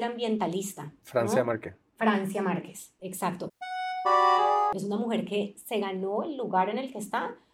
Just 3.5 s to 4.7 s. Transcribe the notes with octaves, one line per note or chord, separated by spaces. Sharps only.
F#5
F#4 G4 D5 B5
G#4